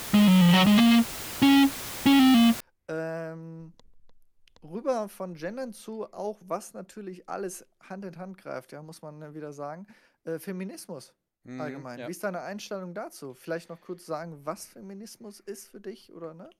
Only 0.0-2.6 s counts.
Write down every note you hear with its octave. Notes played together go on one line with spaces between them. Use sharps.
G#3
F#3
F3
F#3
G#3
A#3
C#4
C#4
C4
A#3